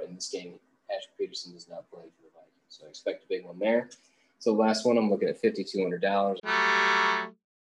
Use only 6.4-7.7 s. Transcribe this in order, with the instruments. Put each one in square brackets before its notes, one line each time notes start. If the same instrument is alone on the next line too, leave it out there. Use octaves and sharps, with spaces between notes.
[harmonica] F#3 G3 A3